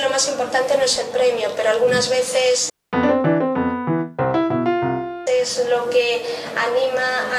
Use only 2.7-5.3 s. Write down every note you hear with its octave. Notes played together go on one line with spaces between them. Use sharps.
F2 B3
D4
C4
E3 D4
C4
F2 B3
E3
C2 C4
E4
B2 E4
F4
C2